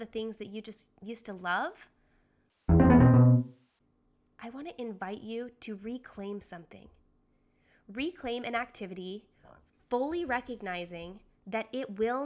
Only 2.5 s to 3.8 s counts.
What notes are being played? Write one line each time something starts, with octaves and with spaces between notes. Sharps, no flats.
E2
E2 C4
B3
B2 C4
B2